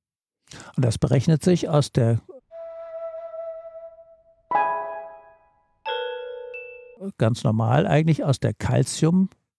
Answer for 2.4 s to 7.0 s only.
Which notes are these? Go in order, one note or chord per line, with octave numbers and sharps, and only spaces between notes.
E5
E5 G#5 B5
A#4 B4 C#5 A5
E7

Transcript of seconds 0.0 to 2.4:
Und das berechnet sich aus der